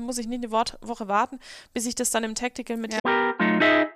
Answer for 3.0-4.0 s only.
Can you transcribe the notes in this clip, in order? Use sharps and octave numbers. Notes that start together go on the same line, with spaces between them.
B3 G4 A#4
F#3 A3 D#4 F4
D#4 F4 G#4 D#5 E5